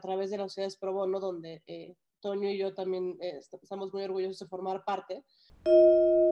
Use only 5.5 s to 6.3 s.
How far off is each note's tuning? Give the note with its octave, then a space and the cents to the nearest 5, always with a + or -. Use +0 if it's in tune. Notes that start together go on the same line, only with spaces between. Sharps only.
F4 +0 D#5 +15